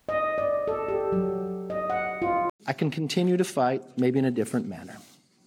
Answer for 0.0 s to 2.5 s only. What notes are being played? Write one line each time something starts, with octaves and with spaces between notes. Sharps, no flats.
D#5
D5
A4
G4
F#3
D#5
F#5
F4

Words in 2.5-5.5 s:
I can continue to fight, maybe in a different manner.